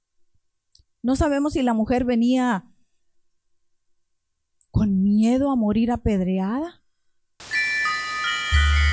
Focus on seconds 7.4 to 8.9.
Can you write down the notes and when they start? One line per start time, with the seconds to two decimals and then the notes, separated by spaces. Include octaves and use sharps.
7.51 A6 B6 D7
7.85 D#6 A6
8.24 F6 A#6 F#7
8.52 D2 F#6 B6 G7
8.73 C7 C#7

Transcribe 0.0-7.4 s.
No sabemos si la mujer venía con miedo a morir apedreada.